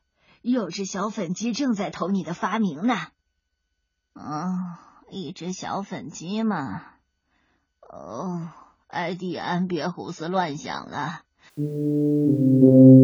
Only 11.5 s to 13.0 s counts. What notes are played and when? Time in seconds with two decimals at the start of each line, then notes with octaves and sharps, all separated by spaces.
11.58 D3
12.27 C3
12.62 C3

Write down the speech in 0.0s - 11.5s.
有只小粉鸡正在偷你的发明呢。哦，一只小粉鸡嘛？哦，埃蒂安，别胡思乱想了，